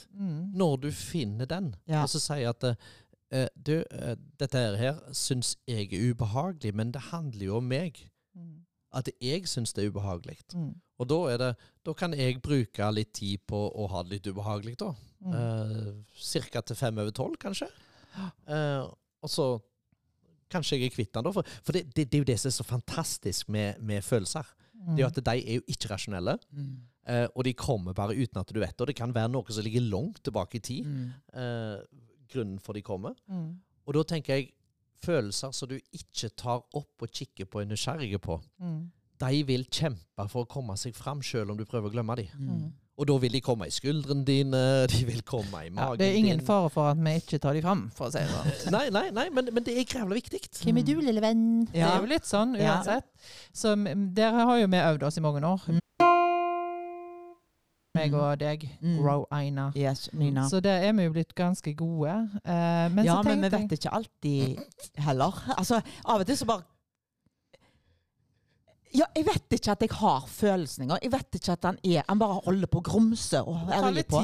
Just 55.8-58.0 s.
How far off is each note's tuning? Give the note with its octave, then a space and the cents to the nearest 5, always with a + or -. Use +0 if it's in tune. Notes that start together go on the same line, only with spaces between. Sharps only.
F4 +0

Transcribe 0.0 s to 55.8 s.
Mm. Når du finner den, Ja. og så sier at uh, du, uh, dette her, her syns jeg er ubehagelig, men det handler jo om meg. Mm. At jeg syns det er ubehagelig. Mm. Og da, er det, da kan jeg bruke litt tid på å ha det litt ubehagelig, da. Mm. Eh, Cirka til fem over tolv, kanskje. Eh, og så kanskje jeg er kvitt den, da. For, for det, det, det er jo det som er så fantastisk med, med følelser. Det er jo at de er jo ikke rasjonelle. Mm. eh, og de kommer bare uten at du vet det. Og det kan være noe som ligger langt tilbake i tid. Mm. eh, grunnen for de kommer. Mm. Og da tenker jeg følelser som du ikke tar opp og kikker på og er nysgjerrig på, Mm. De vil kjempe for å komme seg fram, selv om du prøver å glemme dem. Mm. Og da vil de komme i skuldrene dine, de vil komme i Ja, magen det er ingen din. fare for at vi ikke tar de fram, for å si det sånn. Nei, nei, nei, men, men det er grævlig viktig. Hvem er du, lille venn? Det er jo litt sånn Ja. uansett. Så mm, der har jo vi øvd oss i mange år, Mm.